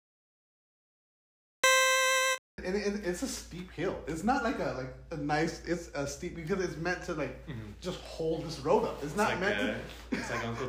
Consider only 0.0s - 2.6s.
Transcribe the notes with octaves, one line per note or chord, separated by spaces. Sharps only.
C5 B6